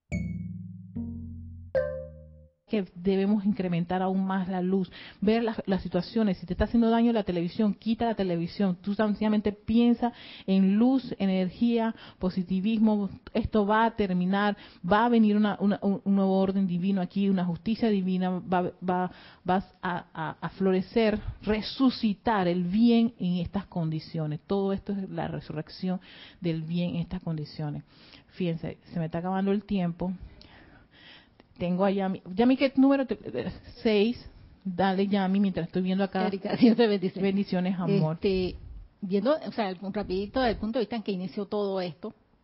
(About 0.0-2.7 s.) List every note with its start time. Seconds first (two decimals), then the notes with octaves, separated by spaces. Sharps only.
0.12 D2 G#2 E3 F#3 C#7
0.95 F1 G#3 A#3
1.75 D#2 C5 D5